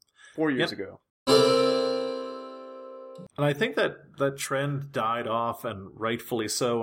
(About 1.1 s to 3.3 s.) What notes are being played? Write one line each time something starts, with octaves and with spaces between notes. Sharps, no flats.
C4 E4 G4 A4 A#4 D5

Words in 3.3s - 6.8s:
And I think that that trend died off and rightfully so.